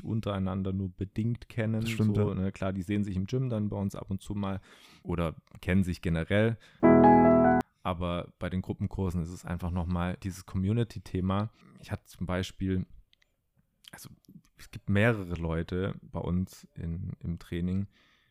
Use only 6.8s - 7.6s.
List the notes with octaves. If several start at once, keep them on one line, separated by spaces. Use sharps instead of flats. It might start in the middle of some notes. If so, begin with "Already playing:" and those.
E2 B2 G#3 E4
G#5
E5
F#5